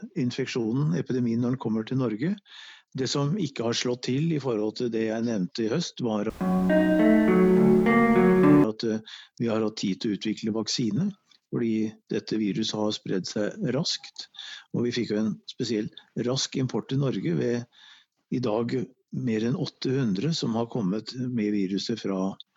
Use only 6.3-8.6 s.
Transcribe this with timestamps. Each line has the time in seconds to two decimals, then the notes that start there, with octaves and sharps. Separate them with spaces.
6.41 F#2
6.70 D#4
6.99 A3
7.28 F#3
7.57 D2
7.86 A#3
8.16 F#3
8.43 D3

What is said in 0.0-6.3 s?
infeksjonen, epidemien, når den kommer til Norge. Det som ikke har slått til i forhold til det jeg nevnte i høst, var